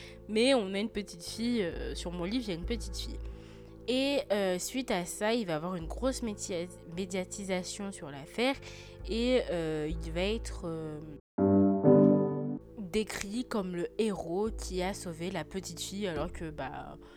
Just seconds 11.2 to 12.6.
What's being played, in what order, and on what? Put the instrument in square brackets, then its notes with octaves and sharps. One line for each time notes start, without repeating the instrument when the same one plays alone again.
[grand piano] G2
D3 G3 B3